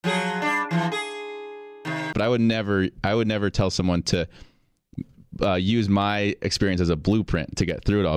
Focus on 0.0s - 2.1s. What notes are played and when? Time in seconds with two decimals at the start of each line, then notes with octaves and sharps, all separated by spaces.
0.04 F3 F#3 G#4
0.42 G3 D4
0.71 E3 F3
0.92 G#4
1.85 C3 D#3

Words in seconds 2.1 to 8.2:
But I would never, I would never tell someone to uh, use my experience as a blueprint to get through it all.